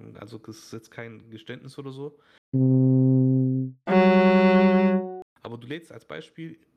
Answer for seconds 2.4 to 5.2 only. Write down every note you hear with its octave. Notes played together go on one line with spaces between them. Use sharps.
C3
F#3 G3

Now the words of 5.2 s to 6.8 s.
aber du lädst als Beispiel